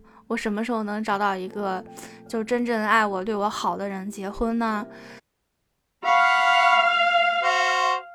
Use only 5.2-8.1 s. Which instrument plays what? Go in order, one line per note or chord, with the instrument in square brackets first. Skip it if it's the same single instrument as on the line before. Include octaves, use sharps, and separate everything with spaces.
[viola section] F5 [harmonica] F#5 B5 C#6
[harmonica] F#4 C5